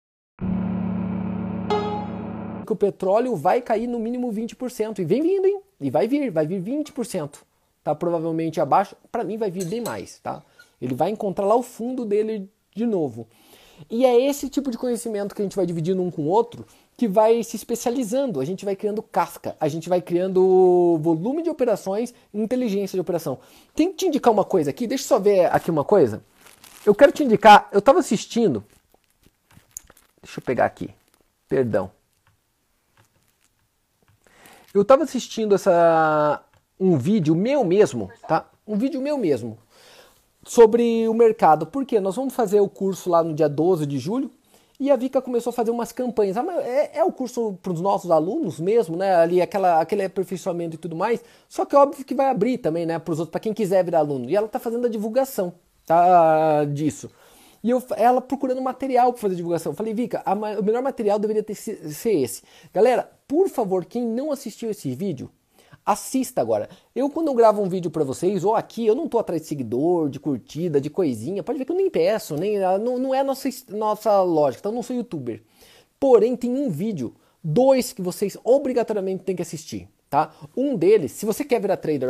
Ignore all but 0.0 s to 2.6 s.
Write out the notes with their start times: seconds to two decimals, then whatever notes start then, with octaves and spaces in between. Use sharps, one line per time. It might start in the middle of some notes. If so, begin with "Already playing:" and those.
0.41 E2 A2 F#3
1.70 G#4